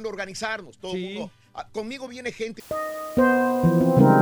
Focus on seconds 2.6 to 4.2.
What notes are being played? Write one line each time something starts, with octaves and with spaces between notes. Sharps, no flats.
D#5
B3 C5
E3 F3
C4
C#3 G3 G#3 C4 D#4 A#4